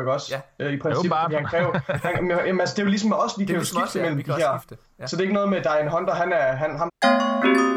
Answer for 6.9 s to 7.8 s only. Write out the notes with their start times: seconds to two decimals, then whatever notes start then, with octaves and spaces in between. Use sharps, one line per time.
7.02 A3 B3 C#5 F5 G5 G#6
7.20 C#6
7.42 A#3 C4 F#4 G4
7.55 D#6 A6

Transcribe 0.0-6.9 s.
ikke også? Ja. Uh, I princippet, jo, han kræver. han, men, altså, det er jo ligesom os, vi kan jo skifte mellem ja, de her. Skifte. Ja. Så det er ikke noget med, at der er en Hunter, han er, han, ham